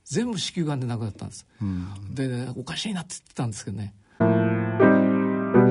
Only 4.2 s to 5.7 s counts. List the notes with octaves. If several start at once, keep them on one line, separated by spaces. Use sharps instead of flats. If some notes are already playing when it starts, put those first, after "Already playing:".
Already playing: A2 F3 A#3
G3 C4 D#4 G4
B2 G3 B3